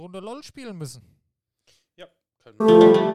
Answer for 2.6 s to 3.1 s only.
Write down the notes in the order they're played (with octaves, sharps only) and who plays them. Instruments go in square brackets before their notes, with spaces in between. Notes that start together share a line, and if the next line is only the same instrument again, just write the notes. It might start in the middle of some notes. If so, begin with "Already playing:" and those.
Already playing: [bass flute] A3 [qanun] G4
[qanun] F3
G3
A3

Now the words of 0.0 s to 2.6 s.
Runde LOL spielen müssen. Können